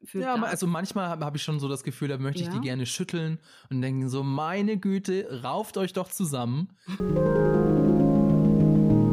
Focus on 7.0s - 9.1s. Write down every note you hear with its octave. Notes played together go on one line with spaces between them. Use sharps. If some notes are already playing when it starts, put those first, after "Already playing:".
Already playing: F#3 G#4
D#3
C5
G#3 A#4
D#3 G#4
F#4
G#3 F4
D#3 D#4
C#4
G#3 F4
D#3 C#4
G#3
D#3
G#3
D#3
G#3
A#2 D#4